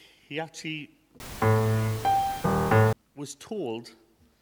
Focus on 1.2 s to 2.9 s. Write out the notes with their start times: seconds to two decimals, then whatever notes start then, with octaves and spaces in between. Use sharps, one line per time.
1.42 A2
2.05 G5
2.44 D#1
2.71 A2